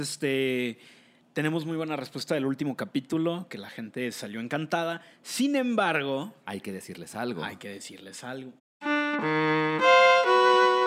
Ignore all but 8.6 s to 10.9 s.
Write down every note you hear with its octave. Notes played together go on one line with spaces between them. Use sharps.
D4
D#3
C5 F5
F#4 B4